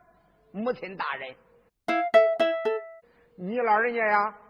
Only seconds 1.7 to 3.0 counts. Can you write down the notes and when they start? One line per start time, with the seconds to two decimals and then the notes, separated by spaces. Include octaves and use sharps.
1.88 E4 F5
2.14 A4 E5
2.39 E4 E5
2.65 A4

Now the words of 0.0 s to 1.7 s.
母亲大人，